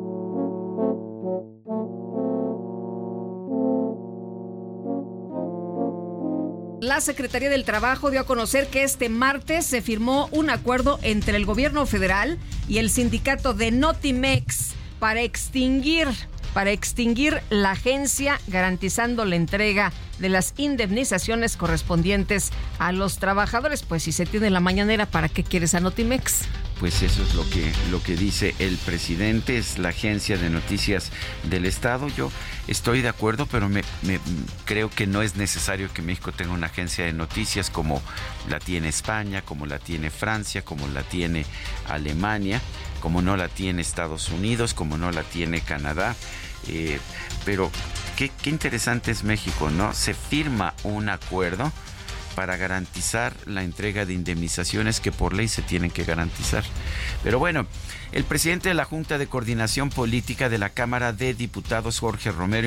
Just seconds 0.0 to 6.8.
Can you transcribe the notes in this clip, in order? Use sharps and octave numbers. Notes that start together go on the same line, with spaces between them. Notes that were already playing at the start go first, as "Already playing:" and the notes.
Already playing: A2 F#3
A#3 C#4
A3 C4
F#3
A#2 F#3 A3
A3 C4
A#2 F#3 A3 C4
A#3 C#4
A2 F3 C4 D#4
A#3 C#4
C4 D#4